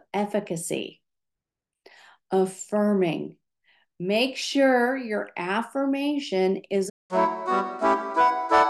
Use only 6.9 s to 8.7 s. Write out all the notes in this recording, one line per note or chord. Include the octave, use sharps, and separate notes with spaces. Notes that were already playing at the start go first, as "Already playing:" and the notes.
F#3 A3 E4
G3 B3 F#4
A3 C#4 E4 G4
E4 B4 F#5
E4 A4 D5 F#5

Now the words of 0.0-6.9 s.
efficacy. Affirming. Make sure your affirmation is